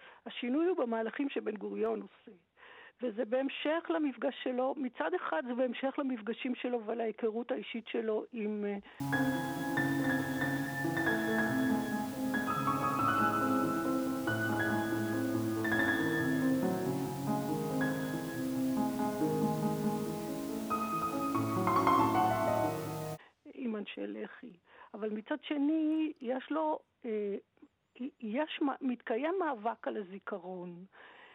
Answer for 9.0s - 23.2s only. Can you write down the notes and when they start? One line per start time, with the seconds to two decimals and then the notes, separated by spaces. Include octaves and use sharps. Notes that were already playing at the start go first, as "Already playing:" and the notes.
Already playing: C#3
9.13 C4 G#6
9.35 E3
9.56 E3
9.77 C#3 A6
9.99 C4
10.04 A6
10.10 G#6
10.20 C4
10.41 C#3 A6
10.62 C#3
10.84 E3
10.97 A6
11.06 A3 G#6
11.27 A3
11.38 G#6
11.49 C3
11.70 G#3
11.92 G#3
12.13 C4
12.34 G#3 G#6
12.47 D#6
12.50 E6
12.56 C#3
12.67 C#6
12.77 C#4
12.83 D#6
12.98 A2 E6
13.08 F#6
13.18 G#3 E6
13.41 C4
13.63 E3
13.85 C4
14.06 C4
14.27 A2 F#6
14.48 G#3 F#6
14.60 G#6
14.70 G#3
14.92 A2
15.13 C4
15.35 A2
15.56 A3
15.64 A6
15.72 G#6
15.77 C#4 A6
15.88 G#6
15.99 D#3
16.20 C3
16.42 C4
16.63 F#3
16.85 C#3
17.06 C#3
17.27 G#3
17.48 D#3
17.70 C4
17.81 G#6
17.91 C4
18.13 E3
18.34 C3
18.55 C3
18.77 G#3
18.99 G#3
19.21 D#3
19.41 G#3
19.62 G#3
19.84 G#3
20.06 E3
20.28 C#4
20.49 A3
20.70 A3 D#6
20.92 E3
21.02 D#6
21.12 C#4
21.35 A2 C#6
21.56 F#3
21.67 C6
21.76 C#4 C#6
21.87 C6
21.99 A2 A5
22.15 F#5
22.20 A2
22.30 E5
22.42 A2
22.47 D#5
22.62 D#3
22.85 D#3